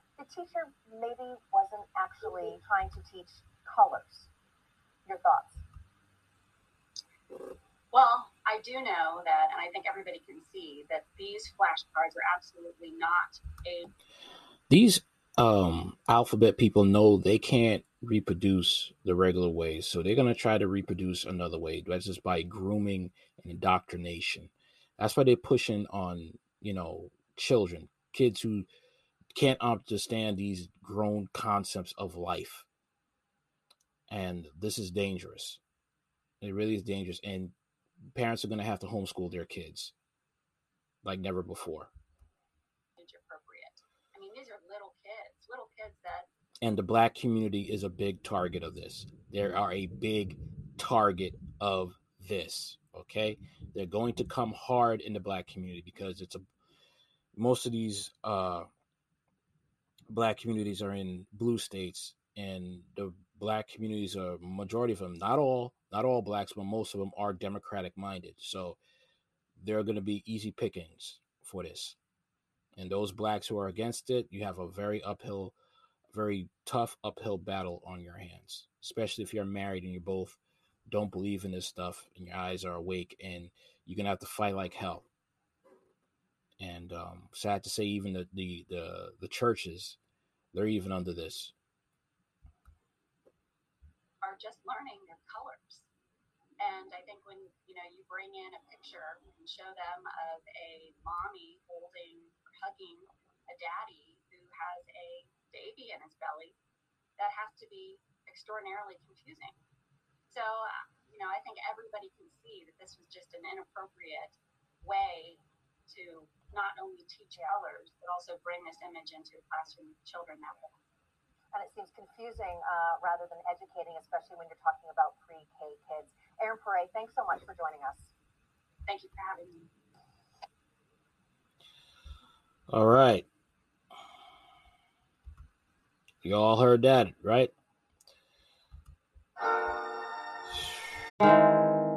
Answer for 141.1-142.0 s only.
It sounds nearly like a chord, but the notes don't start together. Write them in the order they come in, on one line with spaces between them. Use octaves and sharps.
G#3 D#3 C4 E3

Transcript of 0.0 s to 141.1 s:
The teacher maybe wasn't actually trying to teach colors. Your thoughts? Well, I do know that, and I think everybody can see that these flashcards are absolutely not a. These um, alphabet people know they can't reproduce the regular way, so they're to try to reproduce another way. That's just by grooming and indoctrination. That's why they're pushing on, you know, children, kids who can't understand these grown concepts of life and this is dangerous. It really is dangerous, and parents are going to have to homeschool their kids like never before. Appropriate. Mean, these are little kids, little kids that. And the black community is a big target of this. They are a big target of this. Okay, they're going to come hard in the black community because it's a most of these uh, black communities are in blue states, and the black communities are majority of them not all not all blacks but most of them are democratic minded so they're going to be easy pickings for this and those blacks who are against it you have a very uphill very tough uphill battle on your hands especially if you're married and you both don't believe in this stuff and your eyes are awake and you're going to have to fight like hell and um, sad to say, even the, the the the churches, they're even under this. Are just learning their colors, and I think when you know you bring in a picture and show them of a mommy holding hugging a daddy who has a baby in his belly, that has to be extraordinarily confusing. So, you know, I think everybody can see that this was just an inappropriate way to not only teach colors, but also bring this image into a classroom with children that way. And it seems confusing uh, rather than educating, especially when you're talking about pre K kids. Erin Paré, thanks so much for joining us. Thank you for having me. All right. You all heard that, right?